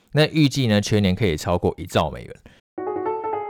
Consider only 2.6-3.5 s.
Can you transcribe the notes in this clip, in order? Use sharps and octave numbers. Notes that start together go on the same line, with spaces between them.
F#4
G#4
F#4
A4
A4
G#4